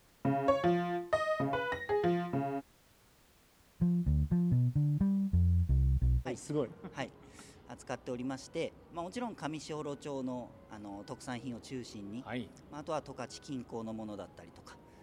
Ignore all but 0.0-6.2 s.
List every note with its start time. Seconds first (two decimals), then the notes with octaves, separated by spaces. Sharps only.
0.25 C#3
0.48 C#5
0.64 F3
1.13 D#5
1.40 C#3
1.53 B4
1.72 A#6
1.89 G#4
2.04 F3
2.33 C#3
3.81 F3
4.06 D2
4.32 F3
4.51 B2
4.76 D3
5.01 G3
5.33 F2
5.69 C2
6.02 B1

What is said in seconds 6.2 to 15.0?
はい、すごい、はい、扱っておりまして、まあ、もちろん上士幌町のあの特産品を中心に、はい、まあ、あとは十勝近郊のものだったりとか